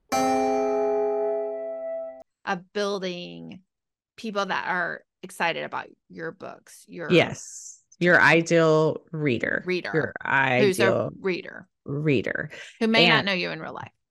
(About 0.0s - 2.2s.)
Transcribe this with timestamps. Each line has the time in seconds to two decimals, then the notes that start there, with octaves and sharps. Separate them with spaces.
0.12 C4 G#4 E5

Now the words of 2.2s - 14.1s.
of building people that are excited about your books your yes your ideal reader reader. your ideal who's a reader. reader. Who may and, not know you in real life.